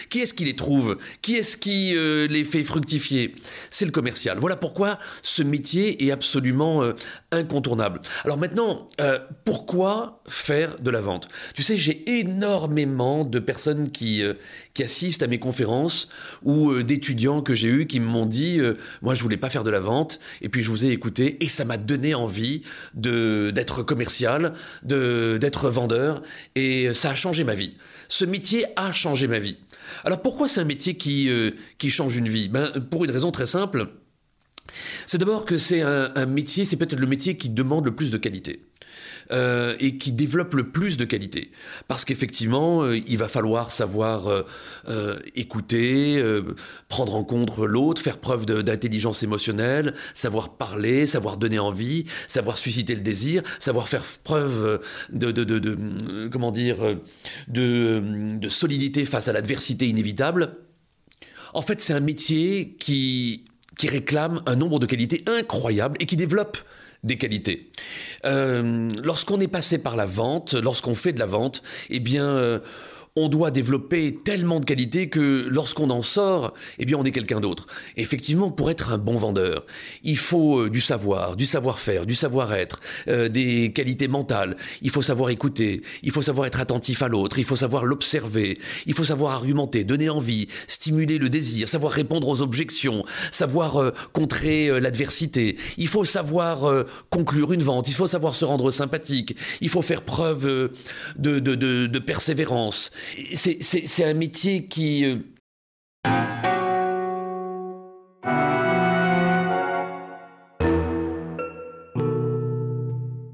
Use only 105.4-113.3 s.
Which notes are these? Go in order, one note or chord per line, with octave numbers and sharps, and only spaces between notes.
F2 A#2 D#3 C4
F#3 F#4 G4
B2 D3 E4 F#4 G4 E5 F#5
F3
G#2 C3 B3
C#4 A#4 F5
E2 E4 A#4
B4
B2 D#3 A4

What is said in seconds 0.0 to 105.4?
Qui est-ce qui les trouve? Qui est-ce qui euh, les fait fructifier? C'est le commercial. Voilà pourquoi ce métier est absolument euh, incontournable. Alors maintenant, pourquoi faire de la vente? Tu sais, j'ai énormément de personnes qui, qui assistent à mes conférences ou d'étudiants que j'ai eus qui m'ont dit, moi je voulais pas faire de la vente, et puis je vous ai écouté, et ça m'a donné envie d'être commercial, d'être vendeur, et ça a changé ma vie. Ce métier a changé ma vie. Alors pourquoi c'est un métier qui euh, qui change une vie? Ben pour une raison très simple. C'est d'abord que c'est un métier, c'est peut-être le métier qui demande le plus de qualité. Euh, et qui développe le plus de qualité. Parce qu'effectivement, euh, il va falloir savoir euh, écouter, prendre en compte l'autre, faire preuve d'intelligence émotionnelle, savoir parler, savoir donner envie, savoir susciter le désir, savoir faire preuve de, comment dire, de, de solidité face à l'adversité inévitable. En fait, c'est un métier qui, qui réclame un nombre de qualités incroyables et qui développe des qualités. Euh, lorsqu'on est passé par la vente, lorsqu'on fait de la vente, eh bien, euh, on doit développer tellement de qualités que lorsqu'on en sort, eh bien on est quelqu'un d'autre. Effectivement, pour être un bon vendeur, il faut euh, du savoir, du savoir-faire, du savoir-être, euh, des qualités mentales. Il faut savoir écouter, il faut savoir être attentif à l'autre, il faut savoir l'observer, il faut savoir argumenter, donner envie, stimuler le désir, savoir répondre aux objections, savoir euh, contrer l'adversité. Il faut savoir conclure une vente, il faut savoir se rendre sympathique, il faut faire preuve de, de, de, de persévérance c'est un métier qui, euh,